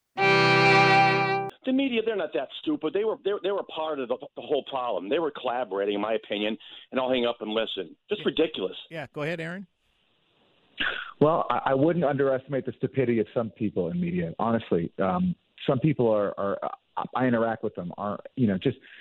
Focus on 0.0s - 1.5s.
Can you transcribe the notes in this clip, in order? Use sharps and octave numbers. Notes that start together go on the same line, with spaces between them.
C3 E3 G3 G4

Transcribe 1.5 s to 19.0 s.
The media, they're not that stupid. They were they, they were part of the, the whole problem. They were collaborating, in my opinion. And I'll hang up and listen. Just ridiculous. Yeah, go ahead, Aaron. Well, I, I wouldn't underestimate the stupidity of some people in media. Honestly, um, some people are, are I interact with them are you know just